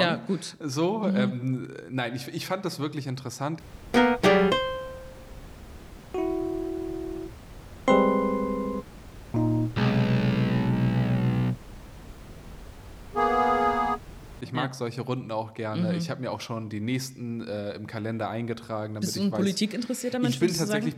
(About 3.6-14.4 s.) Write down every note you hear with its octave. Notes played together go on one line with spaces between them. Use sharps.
A#3 B3 A#4
F#3 G3 G#4 D5
C5
E4 F#4
G3 G#3 C4 G#4 B4 C6
A#2 D#4
B1 C3 G#3
A#3 B3 G#4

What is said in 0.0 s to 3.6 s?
Ja, gut. So, ähm, nein, ich, ich fand das wirklich interessant.